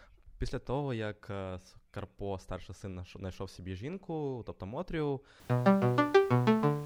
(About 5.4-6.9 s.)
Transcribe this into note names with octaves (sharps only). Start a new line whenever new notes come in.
B2
G3
B2
D4
G4
B2
A3
D3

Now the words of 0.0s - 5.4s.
Після того, як е, Карпо, старший син, знайшов собі жінку, тобто Мотрію,